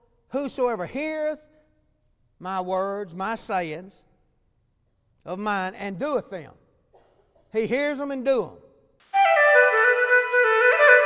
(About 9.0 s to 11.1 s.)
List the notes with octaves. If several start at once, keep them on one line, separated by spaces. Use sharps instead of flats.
G5
E5
D5
B4
A4
B4
B4
B4
B4
A4
B4
E5
D5
B4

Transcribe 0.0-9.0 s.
whosoever heareth my words, my sayings of mine, and doeth them, he hears them and do them.